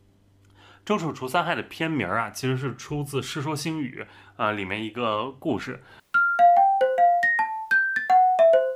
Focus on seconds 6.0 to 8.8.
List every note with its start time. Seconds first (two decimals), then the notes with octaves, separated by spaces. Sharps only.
6.14 F6
6.39 F5
6.57 G5
6.81 C5
6.98 F5
7.23 A#6
7.39 A5
7.71 G6
7.96 A6
8.10 F#5
8.39 E5
8.53 C5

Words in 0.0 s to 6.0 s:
《周楚除三害》的片名啊，其实是出自《世说新语》呃里面一个故事。